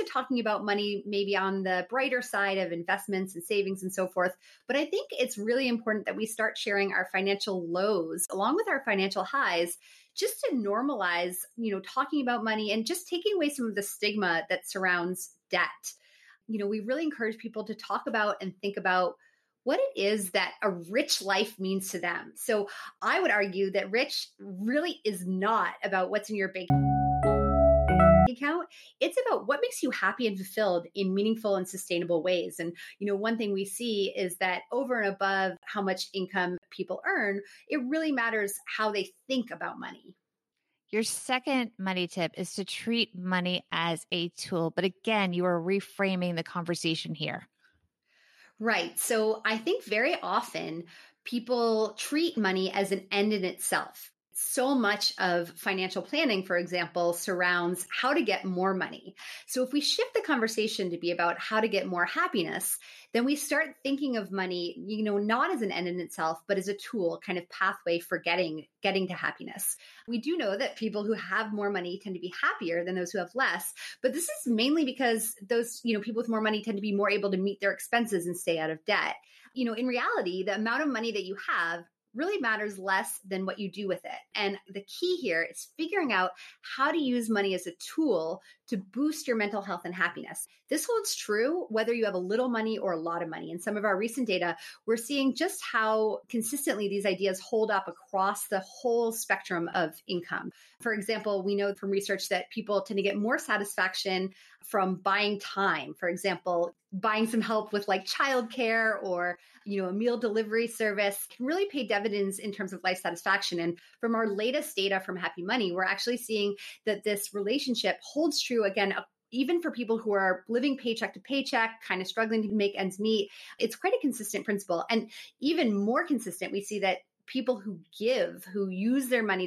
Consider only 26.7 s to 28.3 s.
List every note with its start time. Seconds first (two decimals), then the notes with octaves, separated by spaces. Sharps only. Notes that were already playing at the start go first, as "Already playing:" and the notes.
Already playing: C#2 C#3 G#3 C#4 F#5
27.23 C#2 C#3 G#3 C#4 E5
27.88 D#2 D#3 F#3 F#5
28.00 E5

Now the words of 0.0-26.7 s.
to talking about money maybe on the brighter side of investments and savings and so forth. But I think it's really important that we start sharing our financial lows along with our financial highs just to normalize, you know, talking about money and just taking away some of the stigma that surrounds debt. You know, we really encourage people to talk about and think about what it is that a rich life means to them. So I would argue that rich really is not about what's in your bank